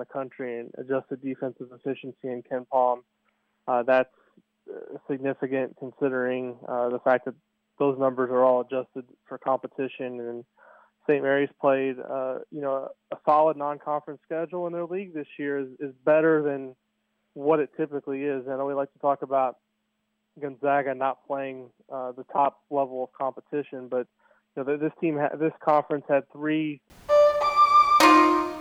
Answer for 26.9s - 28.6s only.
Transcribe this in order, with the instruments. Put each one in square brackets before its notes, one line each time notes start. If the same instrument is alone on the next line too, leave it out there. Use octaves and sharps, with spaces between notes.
[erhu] D5
D6
[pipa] D#4 F4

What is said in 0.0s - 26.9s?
the country in adjusted defensive efficiency in KenPom. Uh, that's uh, significant considering uh, the fact that those numbers are all adjusted for competition. And St. Mary's played, uh, you know, a solid non-conference schedule in their league this year is, is better than what it typically is. I know we like to talk about Gonzaga not playing uh, the top level of competition, but you know this team, ha- this conference had three,